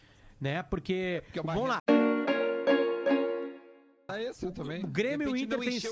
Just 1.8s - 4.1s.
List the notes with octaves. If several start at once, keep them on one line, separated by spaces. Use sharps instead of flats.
A#3 D4 F#4 A#4
C#4 F4 A#4 C#5
C#4 F4 A#4 C#5
C#4 F4 A#4 C#5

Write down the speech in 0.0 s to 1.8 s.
Né? Porque. Porque é vamos lá.